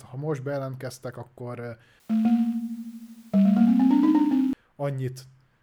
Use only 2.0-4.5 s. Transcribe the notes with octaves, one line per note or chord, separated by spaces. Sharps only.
A3
A#3
G3
A3
A#3
C4
C4
D4
D#4
D4
C4